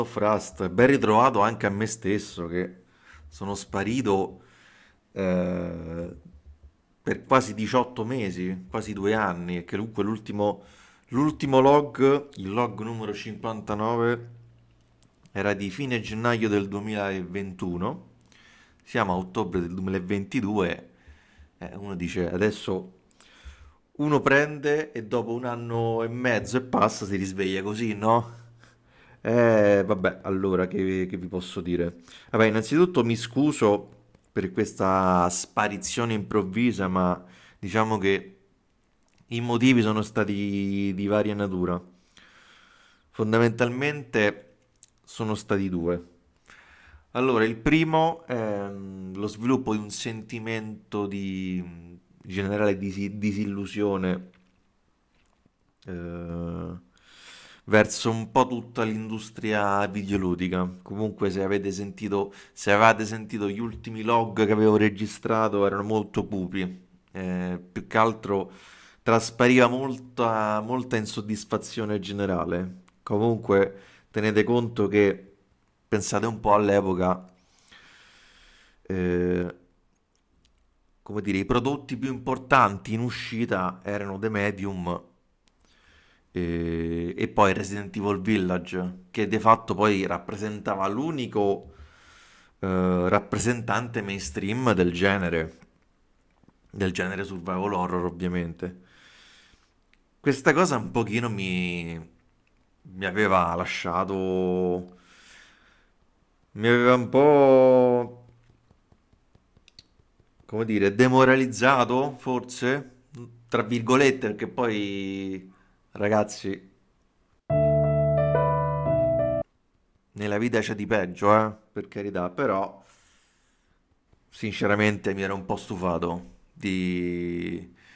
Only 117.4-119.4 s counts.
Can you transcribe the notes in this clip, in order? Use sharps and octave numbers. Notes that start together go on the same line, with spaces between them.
D2 D3 E5
E5
D5
B4
D5
B1 B2 E5
D5